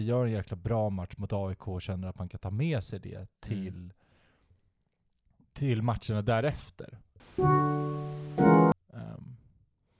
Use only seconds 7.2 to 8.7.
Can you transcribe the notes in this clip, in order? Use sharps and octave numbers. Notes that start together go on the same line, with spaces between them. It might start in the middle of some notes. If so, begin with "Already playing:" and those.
D3 F#4
E3 G#3 C#4 F4 A#4 F#5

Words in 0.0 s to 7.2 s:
gör en jäkla bra match mot AIK och känner att man kan ta med sig det till, till matcherna därefter.